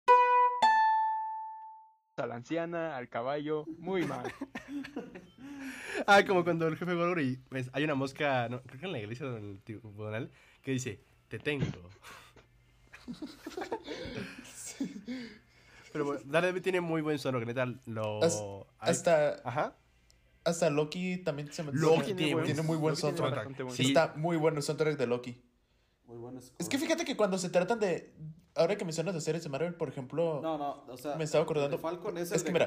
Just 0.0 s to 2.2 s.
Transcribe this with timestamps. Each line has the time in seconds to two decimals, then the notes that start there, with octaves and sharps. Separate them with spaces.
0.08 B4
0.62 A5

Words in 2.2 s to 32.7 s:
a la anciana, al caballo, muy mal. Ah, como cuando el jefe Gorgory, pues, hay una mosca, no, creo que en la iglesia del tribunal, que dice, te tengo. Pero bueno, Daredevil tiene muy buen sono, que neta lo... Hay- Hasta, Ajá. Hasta Loki también se me Loki tiene, muy buen Loki tiene soundtrack. buen Sí. Está muy bueno el soundtrack de Loki. Muy bueno Es que fíjate que cuando se tratan de. Ahora que mencionas de series de Marvel, por ejemplo. No, no, o sea, Me estaba acordando- Falcon es, es el que de mira.